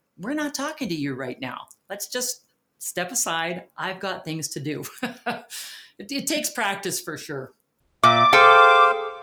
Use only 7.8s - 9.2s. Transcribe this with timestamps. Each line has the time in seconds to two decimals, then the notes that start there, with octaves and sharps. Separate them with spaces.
8.03 A#2 E5 D6
8.33 G#4 A4 C5 F5 G5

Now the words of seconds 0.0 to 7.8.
we're not talking to you right now. Let's just step aside. I've got things to do." it, it takes practice for sure.